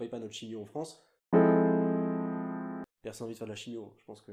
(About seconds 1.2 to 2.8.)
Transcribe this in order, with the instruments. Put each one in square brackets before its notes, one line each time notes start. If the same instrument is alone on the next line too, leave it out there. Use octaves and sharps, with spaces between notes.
[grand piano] F3 G#3 C4 E4 A4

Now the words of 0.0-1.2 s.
paye pas notre chimio en France,